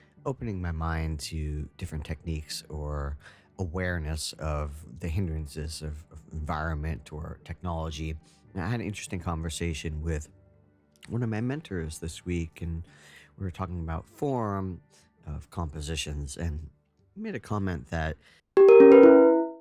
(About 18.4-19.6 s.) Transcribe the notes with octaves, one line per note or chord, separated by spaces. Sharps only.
G4
A#4
C#4
B4
E4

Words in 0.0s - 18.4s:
opening my mind to different techniques or awareness of the hindrances of, of environment or technology. And I had an interesting conversation with one of my mentors this week, and we were talking about form of compositions, and made a comment that